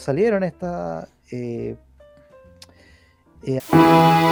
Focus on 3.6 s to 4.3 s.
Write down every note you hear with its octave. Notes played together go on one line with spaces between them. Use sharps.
E3 E4 G#4 B4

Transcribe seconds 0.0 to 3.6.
salieron estas eh,